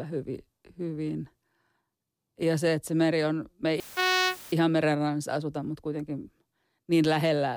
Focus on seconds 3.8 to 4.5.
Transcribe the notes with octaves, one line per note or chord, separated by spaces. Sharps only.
F#4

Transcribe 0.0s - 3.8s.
hyvin, hyvin. Ja se, että se meri on, me ei